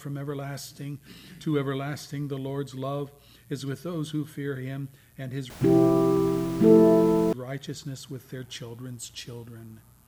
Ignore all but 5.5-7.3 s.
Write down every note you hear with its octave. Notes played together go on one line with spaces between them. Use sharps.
C3 F3 C4 E4 G4
F3 A3 E4 A4